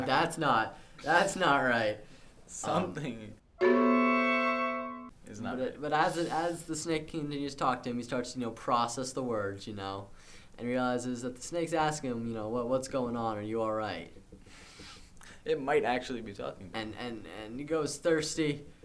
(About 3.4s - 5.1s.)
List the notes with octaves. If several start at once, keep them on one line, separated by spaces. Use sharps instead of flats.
B3 F#4 G4 A4 C5 C#5 E5 C#6